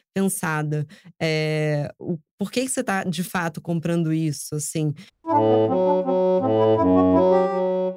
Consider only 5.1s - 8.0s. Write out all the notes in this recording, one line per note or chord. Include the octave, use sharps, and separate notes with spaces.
E4
A2 D4
B3
F#3 C4
D4
F#3 C4
A2 C4
E4
F#2 E4
F#4
F#3 E4
G4
F#3